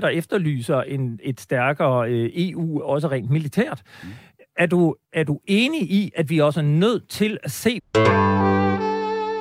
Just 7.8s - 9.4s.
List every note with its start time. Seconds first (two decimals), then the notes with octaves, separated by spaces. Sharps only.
7.95 A2
8.05 G2 A4
8.43 G4
8.80 A4